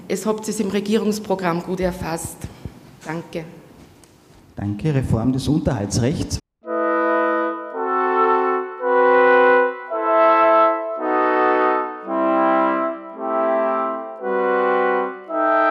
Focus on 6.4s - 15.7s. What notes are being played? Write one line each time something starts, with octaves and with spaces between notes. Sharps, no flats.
A3 E4 B4 D#5
C4 F#4 A4
C4 F#4 B4
E4 A4 C5 E5
B3 D#4 F#4 A4
G3 C4 E4
A3 C4 E4 G4
G3 C4 F#4 B4
D#4 A4 E5 G5